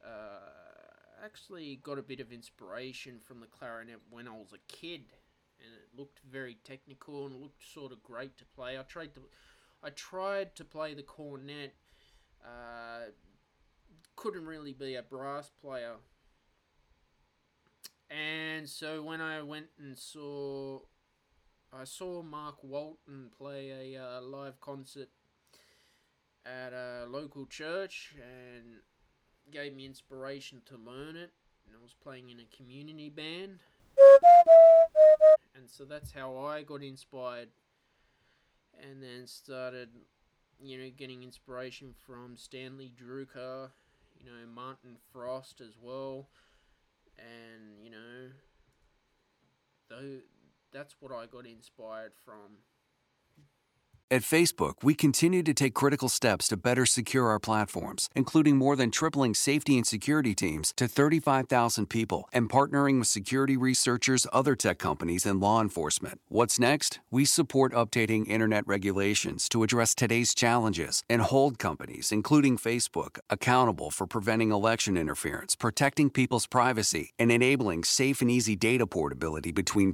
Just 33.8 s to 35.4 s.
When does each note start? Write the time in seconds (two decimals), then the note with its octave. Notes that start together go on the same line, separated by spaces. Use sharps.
33.99 C#5
34.23 F5
34.47 E5
34.96 D#5
35.21 D#5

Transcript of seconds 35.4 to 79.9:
and so that's how I got inspired. And then started, you know, getting inspiration from Stanley Drucker, you know, Martin Frost as well, and you know, though that's what I got inspired from. At Facebook, we continue to take critical steps to better secure our platforms, including more than tripling safety and security teams to 35,000 people and partnering with security researchers, other tech companies, and law enforcement. What's next? We support updating internet regulations to address today's challenges and hold companies, including Facebook, accountable for preventing election interference, protecting people's privacy, and enabling safe and easy data portability between